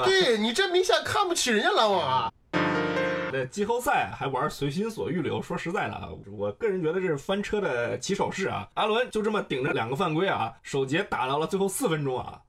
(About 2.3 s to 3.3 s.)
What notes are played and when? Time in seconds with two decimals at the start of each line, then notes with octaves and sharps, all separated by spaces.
2.53 G2 D3 F3 D#4
2.75 A#4
2.96 C5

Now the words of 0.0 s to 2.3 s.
对你这明显看不起人家篮网啊。